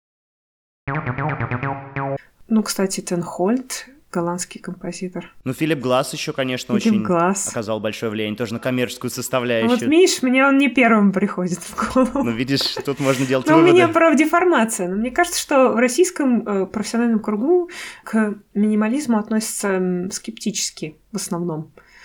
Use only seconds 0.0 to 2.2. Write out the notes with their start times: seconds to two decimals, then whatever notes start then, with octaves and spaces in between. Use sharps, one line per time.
0.88 C#3
0.95 D#3
1.06 B2
1.18 C#3
1.24 D#3
1.29 C#3
1.40 A#2
1.51 B2
1.63 C#3
1.96 C#3